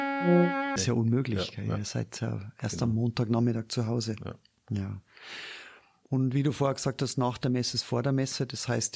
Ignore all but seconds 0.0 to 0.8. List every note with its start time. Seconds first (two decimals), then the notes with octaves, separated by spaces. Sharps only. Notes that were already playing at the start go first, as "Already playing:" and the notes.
Already playing: C#4
0.23 F3